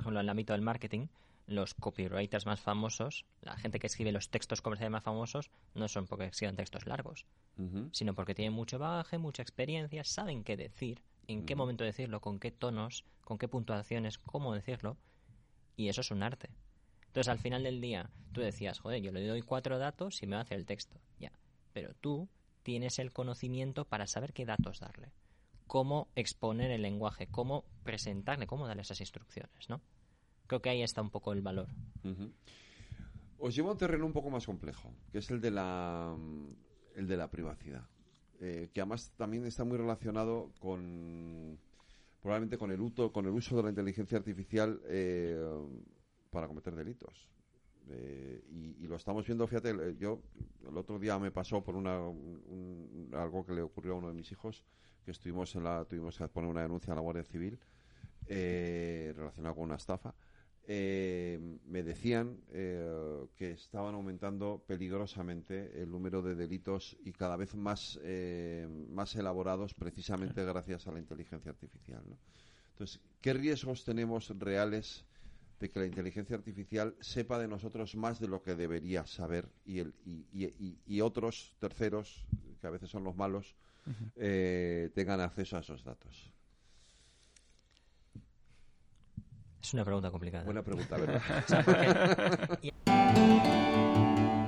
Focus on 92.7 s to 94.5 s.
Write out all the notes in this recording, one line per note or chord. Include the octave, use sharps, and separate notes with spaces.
A2 G3 B3
A2
A3 C4
A2
D4 F#4
A2
A2
A2
A2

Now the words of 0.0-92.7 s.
ejemplo, en el ámbito del marketing, los copywriters más famosos, la gente que escribe los textos comerciales más famosos, no son porque escriban textos largos, sino porque tienen mucho bagaje, mucha experiencia, saben qué decir, en qué momento decirlo, con qué tonos, con qué puntuaciones, cómo decirlo, y eso es un arte. Entonces, al final del día, tú decías, joder, yo le doy cuatro datos y me va a hacer el texto, ya. Pero tú tienes el conocimiento para saber qué datos darle, cómo exponer el lenguaje, cómo presentarle, cómo darle esas instrucciones, ¿no? Creo que ahí está un poco el valor. Os llevo a un terreno un poco más complejo, que es el de la, el de la privacidad, eh, que además también está muy relacionado con probablemente con el uso, con el uso de la inteligencia artificial eh, para cometer delitos. Eh, y, lo estamos viendo, fíjate, yo el otro día me pasó por una, algo que le ocurrió a uno de mis hijos, que estuvimos en la, tuvimos que poner una denuncia a la Guardia Civil eh, relacionada con una estafa eh, me decían eh, que estaban aumentando peligrosamente el número de delitos y cada vez más, eh, más elaborados precisamente gracias a la inteligencia artificial. Entonces, ¿qué riesgos tenemos reales de que la inteligencia artificial sepa de nosotros más de lo que debería saber y, el, y, otros terceros, que a veces son los malos, tengan acceso a esos datos? Es una pregunta complicada. Buena pregunta, ¿verdad? y